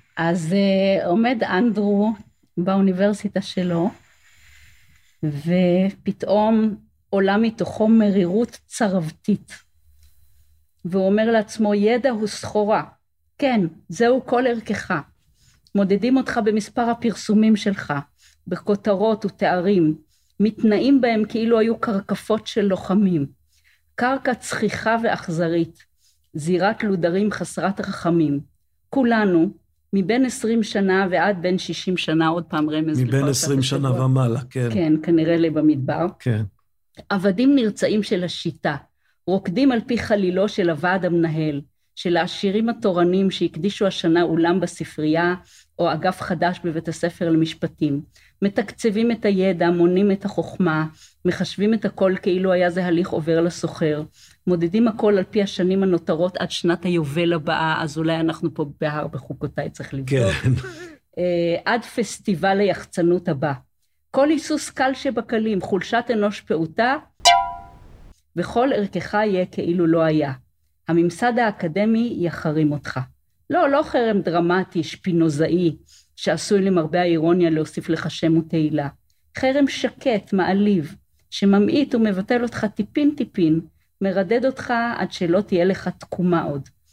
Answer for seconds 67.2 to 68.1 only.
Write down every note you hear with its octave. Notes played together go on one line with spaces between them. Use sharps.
F5 G5 B5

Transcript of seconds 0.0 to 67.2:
אז אה, עומד אנדרו באוניברסיטה שלו, ופתאום עולה מתוכו מרירות צרבתית. והוא אומר לעצמו, ידע הוא סחורה. כן, זהו כל ערכך. מודדים אותך במספר הפרסומים שלך, בכותרות ותארים, מתנאים בהם כאילו היו קרקפות של לוחמים. קרקע צחיחה ואכזרית, זירת לודרים חסרת רחמים. כולנו, מבין 20 שנה ועד בין 60 שנה, עוד פעם רמז מבין לפרשת 20 שנה. ומעלה, כן. כן, כנראה לבמדבר. כן. עבדים נרצעים של השיטה, רוקדים על פי חלילו של הוועד המנהל, של העשירים התורנים שהקדישו השנה אולם בספרייה, או אגף חדש בבית הספר למשפטים. מתקצבים את הידע, מונים את החוכמה, מחשבים את הכל כאילו היה זה הליך עובר לסוחר, מודדים הכל על פי השנים הנותרות עד שנת היובל הבאה, אז אולי אנחנו פה בהר בחוקותיי, צריך לבדוק. כן, אה, עד פסטיבל היחצנות הבא. כל היסוס קל שבקלים, חולשת אנוש פעוטה,